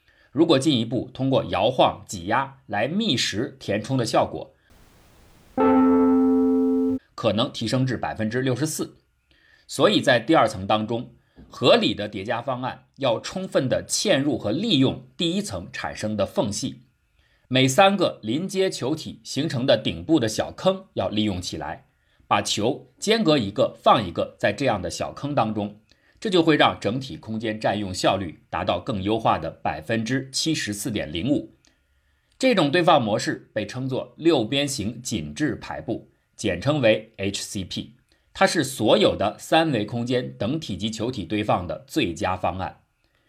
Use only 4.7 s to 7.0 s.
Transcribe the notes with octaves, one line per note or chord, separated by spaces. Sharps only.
C4 A4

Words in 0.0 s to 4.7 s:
如果进一步通过摇晃、挤压来密实填充的效果，